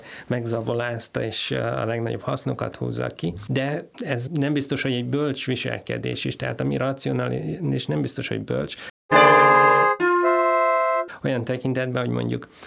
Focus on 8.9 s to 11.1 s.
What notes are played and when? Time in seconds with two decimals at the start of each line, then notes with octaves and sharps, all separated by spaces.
9.11 C#3 A#3 G#4 C5 D5
10.00 F4
10.24 C5 E5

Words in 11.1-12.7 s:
olyan olyan tekintetben, hogy mondjuk,